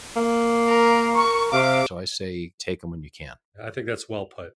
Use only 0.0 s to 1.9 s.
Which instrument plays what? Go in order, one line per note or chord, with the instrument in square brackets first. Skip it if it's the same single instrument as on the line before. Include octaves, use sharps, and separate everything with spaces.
[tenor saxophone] A#3
[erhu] A#4
[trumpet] A#4 [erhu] C#6
[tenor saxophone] C3 [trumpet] F5 [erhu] D6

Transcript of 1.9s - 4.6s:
So I say take them when you can. I think that's well put.